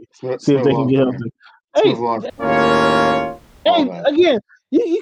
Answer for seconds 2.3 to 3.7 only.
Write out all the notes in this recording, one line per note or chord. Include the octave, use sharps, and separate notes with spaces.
D#2 A2 A#3 C#4 F4 C#5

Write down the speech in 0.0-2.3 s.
Let's see if they can get healthy. Hey, move along from